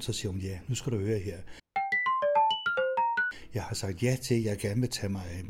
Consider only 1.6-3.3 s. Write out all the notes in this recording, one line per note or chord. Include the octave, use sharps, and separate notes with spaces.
G5
B6
C6
D5
A5
F#7
F6
C5
A#5
F#6